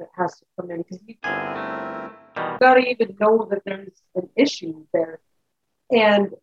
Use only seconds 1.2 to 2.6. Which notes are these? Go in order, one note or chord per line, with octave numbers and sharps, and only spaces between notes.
G1 D3 C4 E4 G#4 A#4 G#5
A3
B2 D#3 E3 G3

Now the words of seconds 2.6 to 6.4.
got to even know that there's an issue there. And